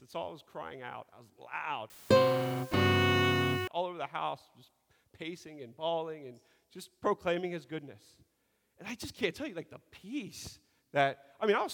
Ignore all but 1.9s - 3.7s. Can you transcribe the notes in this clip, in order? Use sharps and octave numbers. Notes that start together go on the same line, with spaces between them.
C3 F#4 C5
G2 C#3 B3 F#4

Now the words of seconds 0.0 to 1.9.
That's all I was crying out. I was loud